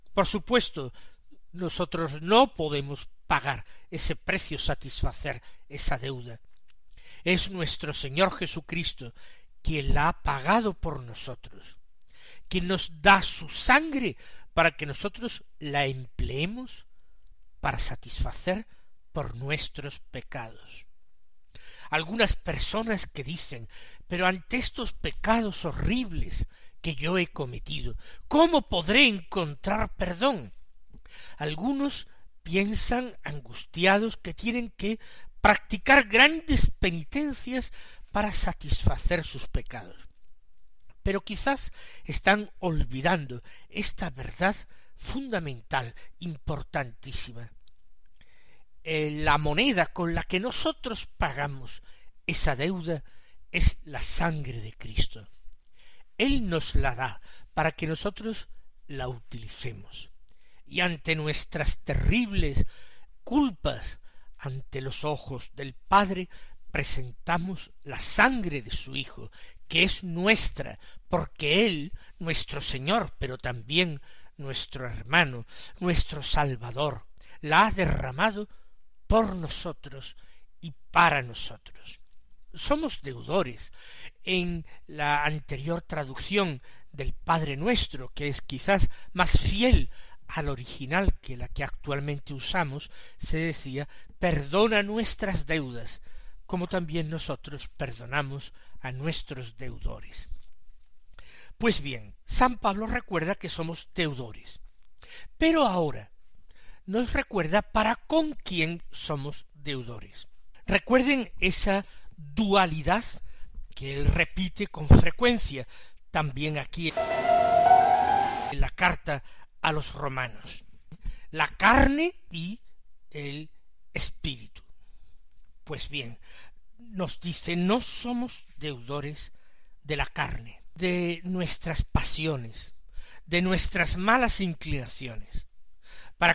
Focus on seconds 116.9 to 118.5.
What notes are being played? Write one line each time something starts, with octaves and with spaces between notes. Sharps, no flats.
E5
E5
F5
E5
F5
F#5
G5
G#5
G5